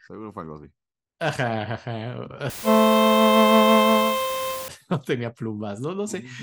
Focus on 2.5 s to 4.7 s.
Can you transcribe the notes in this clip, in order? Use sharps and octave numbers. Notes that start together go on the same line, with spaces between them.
A3 C5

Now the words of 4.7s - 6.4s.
no tenía plumas, no, no sé,